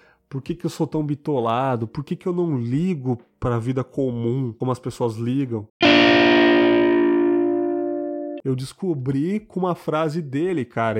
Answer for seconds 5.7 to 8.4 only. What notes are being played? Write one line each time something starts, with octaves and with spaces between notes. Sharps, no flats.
D4 F4